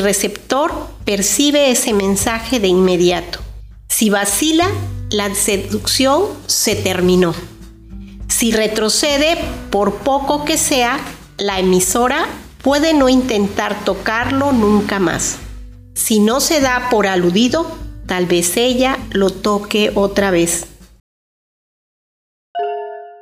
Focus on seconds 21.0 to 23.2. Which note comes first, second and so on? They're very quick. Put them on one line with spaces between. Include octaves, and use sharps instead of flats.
F5 G#4 E5